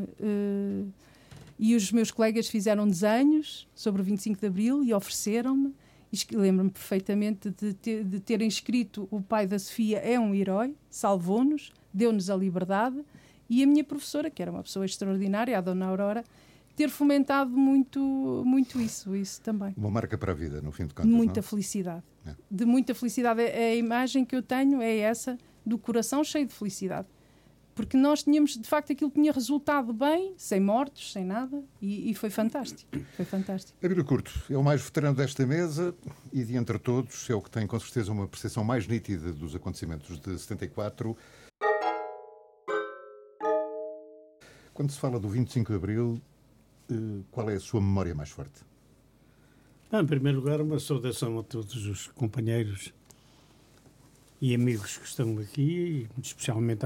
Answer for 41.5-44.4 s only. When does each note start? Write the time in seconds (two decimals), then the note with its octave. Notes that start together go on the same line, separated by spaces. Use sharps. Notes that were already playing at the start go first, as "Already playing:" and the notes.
41.61 G#4 A4 B4 D#5 E5 G#5
41.81 A#4 B4 D5 F#5 G#5 B5
42.68 F#4 G#4 C5 C#5 E6
43.40 D#4 A4 D#5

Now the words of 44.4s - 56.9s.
Quando se fala do 25 de Abril, eh, qual é a sua memória mais forte? Ah, em primeiro lugar, uma saudação a todos os companheiros e amigos que estão aqui, especialmente